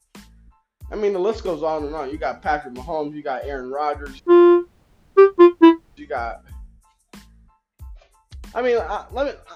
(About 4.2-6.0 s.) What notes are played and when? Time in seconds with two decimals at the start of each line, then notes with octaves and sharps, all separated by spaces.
4.29 F4
5.18 G4
5.39 F4
5.62 E4